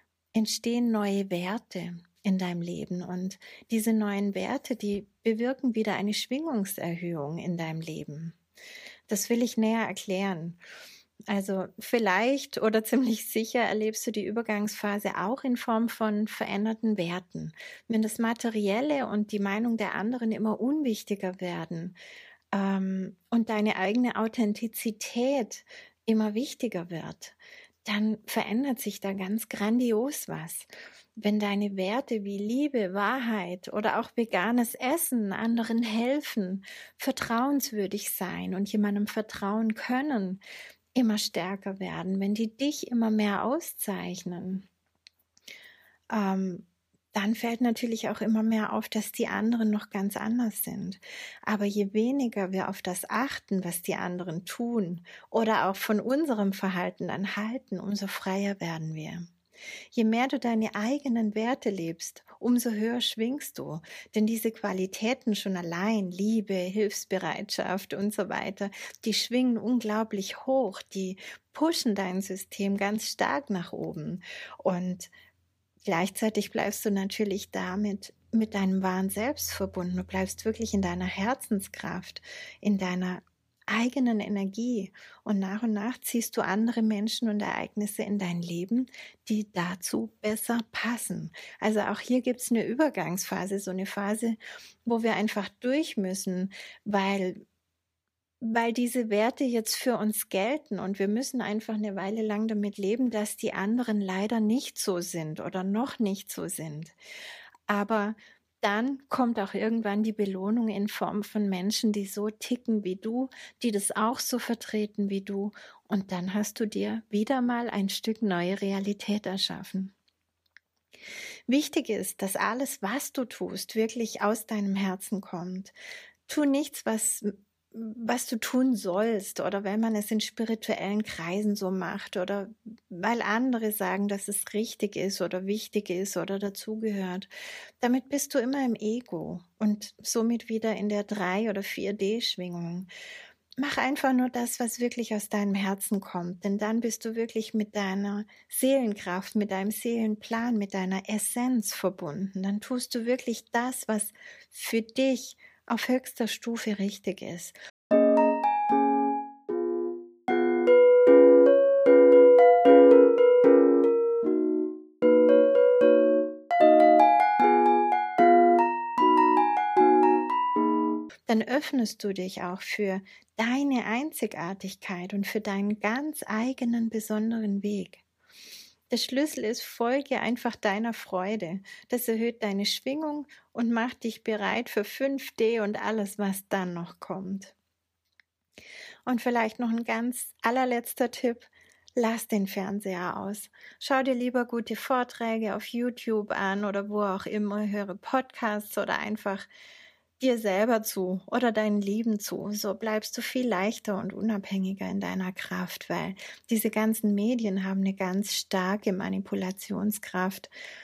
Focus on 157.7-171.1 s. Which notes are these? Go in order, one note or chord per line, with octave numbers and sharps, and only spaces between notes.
A#3 C#4 G#4 D#5
A#5
G#5
A#3 C#4 G#4 G#5
B3 F4 G#4
B3 F4 G#4 F#5
B4
C#4 F4 G#4 B4
C#5
C#4 F4 G#4 B4
B4
F5
C#4 F4 G#4 B4
A#4
B4
C#4 F4 G#4 A#4
A#4
A#3 D#4 F#4
A#3 D#4 F#4 B4
C#5
B4
A#3 D#4 F#4 C#5
F5
A#3 D#4 F#4 D#5
F5
G#5
F#5
B3 F4 G#4 G#5
G#5
F#5
B3 F4 G#4 F5
A#5
B3 D#4 F#4 B5
A#5
G#5
F#5
B3 D#4 F#4 G#5
A#5
B5
A#3 D#4 G#4